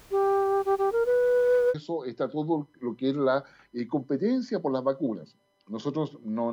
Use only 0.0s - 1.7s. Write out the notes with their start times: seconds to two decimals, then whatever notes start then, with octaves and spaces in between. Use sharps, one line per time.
0.11 G4
0.65 G4
0.79 G4
0.92 A#4
1.06 B4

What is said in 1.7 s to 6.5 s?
eso está todo lo que es la eh, competencia por las vacunas nosotros no